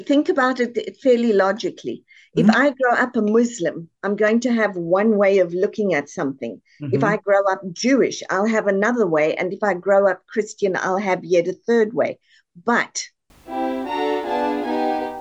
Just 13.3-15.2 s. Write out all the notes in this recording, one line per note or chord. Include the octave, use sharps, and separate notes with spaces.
C4 E4 G4
D4 F#4 A4 A#5
B3 D4 F4 G#4 A5
B3 D#4 G4 G#5